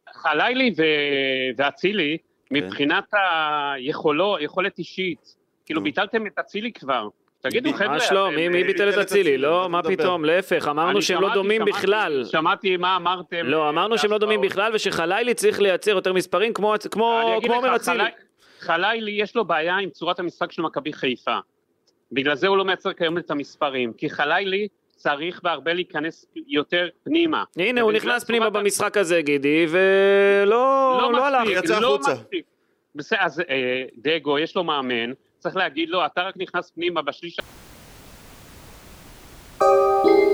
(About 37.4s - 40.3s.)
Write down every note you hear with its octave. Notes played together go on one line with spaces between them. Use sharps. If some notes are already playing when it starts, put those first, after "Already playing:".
G4 C#5 D#5 G5 D6 D#6
E4 G4 G#4 C7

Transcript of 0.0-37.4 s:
חלילי ואצילי, מבחינת היכולו, יכולת אישית, כאילו נו. ביטלתם את אצילי כבר. תגידו חבר'ה, ממש לא, מי- אה, מי ביטל את אצילי? לא, מה? פתאום, להפך, אמרנו שהם לא דומים בכלל. שמעתי מה אמרתם. לא, אה, אמרנו שהם לא דומים. בכלל ושחלילי צריך לייצר יותר מספרים כמו עומר אצילי. חלי- חלילי יש לו בעיה עם צורת המשחק של מכבי חיפה. בגלל זה הוא לא מייצר כיום את המספרים. כי חלילי צריך בהרבה להיכנס יותר פנימה. הנה, הוא נכנס פנימה במשחק הזה, גידי, ולא לא הלך. יצא לא החוצה. מספיק. בסדר, אז אה, דגו, יש לו מאמן, צריך להגיד לו, אתה רק נכנס פנימה בשליש